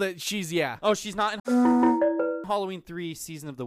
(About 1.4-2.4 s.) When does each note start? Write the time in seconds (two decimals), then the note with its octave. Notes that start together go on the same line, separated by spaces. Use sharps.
1.47 B3 B4
1.65 E4
1.83 E4
2.01 D5
2.19 B4